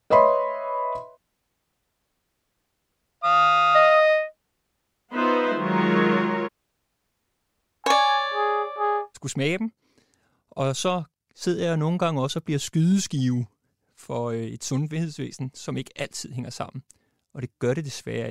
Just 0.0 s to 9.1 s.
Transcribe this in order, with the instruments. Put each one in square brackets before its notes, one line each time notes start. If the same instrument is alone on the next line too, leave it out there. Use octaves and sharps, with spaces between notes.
[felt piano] B4 C#5 D#5 E5 B5 C6
[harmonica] F5 D#6
[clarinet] D#5
[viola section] B3 D#4 F4 B4 C5 E5
D#3 F#3 G#3 F4 A#4 C#5
[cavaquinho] C#5 D5 [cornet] G#5
[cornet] G#4
G#4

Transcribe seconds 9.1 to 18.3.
skulle smage dem. Og så sidder jeg nogle gange også og bliver skydeskive for øh, et sundhedsvæsen, som ikke altid hænger sammen. Og det gør det desværre